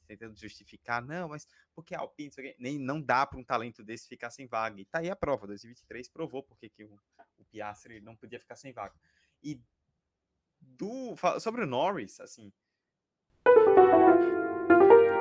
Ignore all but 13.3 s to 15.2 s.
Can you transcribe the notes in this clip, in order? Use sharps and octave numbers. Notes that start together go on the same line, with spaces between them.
B4
A4
G4
F#4
E4
F4
F4
G4
A#4